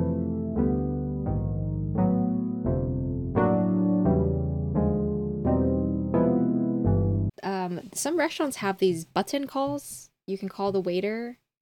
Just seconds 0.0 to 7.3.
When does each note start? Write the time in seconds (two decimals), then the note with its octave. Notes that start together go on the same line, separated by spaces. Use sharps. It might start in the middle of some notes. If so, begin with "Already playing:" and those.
Already playing: F2 C3 E3 A3
0.55 D2 D3 G3 B3
1.26 A#1 G#2 D#3
1.95 A2 F#3 B3
2.65 G1 F2 C3
3.35 A2 F#3 A#3 D4 F#4
4.05 E2 C#3 E3 G3
4.74 D#2 D3 F3 G#3
5.45 E2 B2 G3 C4 D#4
6.14 C3 F3 G#3 B3 E4
6.85 G1 G2 E3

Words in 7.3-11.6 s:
Um, some restaurants have these button calls. You can call the waiter.